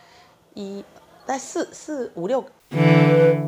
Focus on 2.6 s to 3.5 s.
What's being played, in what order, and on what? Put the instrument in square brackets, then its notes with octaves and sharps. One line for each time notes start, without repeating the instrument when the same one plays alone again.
[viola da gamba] D3 E3
[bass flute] B4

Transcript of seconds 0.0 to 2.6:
一在四四五六